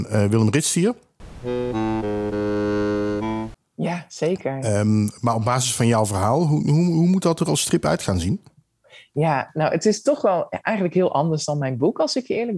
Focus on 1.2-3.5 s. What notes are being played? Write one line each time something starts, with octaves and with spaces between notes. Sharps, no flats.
B2
A2
G#2
G#2
A2